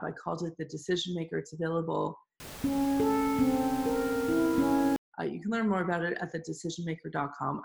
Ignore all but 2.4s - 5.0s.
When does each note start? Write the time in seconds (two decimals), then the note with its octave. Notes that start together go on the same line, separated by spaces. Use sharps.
2.64 C#4
3.00 A4
3.39 C4
3.86 A#4
4.28 E4
4.58 C#4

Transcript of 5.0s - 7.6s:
uh, you can learn more about it at thedecisionmaker.com.